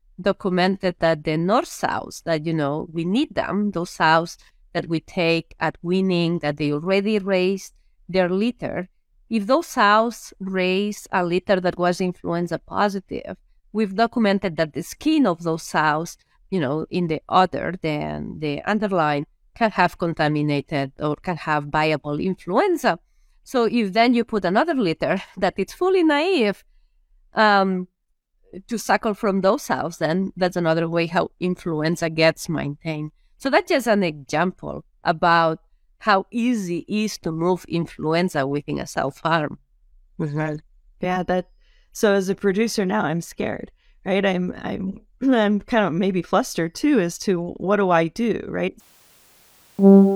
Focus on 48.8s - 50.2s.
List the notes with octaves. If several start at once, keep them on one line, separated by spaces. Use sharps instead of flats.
G3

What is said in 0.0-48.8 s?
documented that the nurse sows that you know we need them those sows that we take at weaning that they already raised their litter, if those sows raise a litter that was influenza positive, we've documented that the skin of those sows, you know, in the udder, than the underline can have contaminated or can have viable influenza. So if then you put another litter that it's fully naive, um, to suckle from those sows, then that's another way how influenza gets maintained. So that's just an example about how easy it is to move influenza within a sow farm. Yeah, that. So as a producer now, I'm scared, right? I'm I'm I'm kind of maybe flustered too as to what do I do, right?